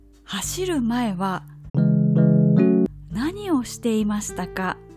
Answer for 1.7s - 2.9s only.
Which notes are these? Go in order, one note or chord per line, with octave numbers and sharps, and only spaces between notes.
C#3 E3 G#3
C#3 E3 G#3
F#3 A3 C#4 F#4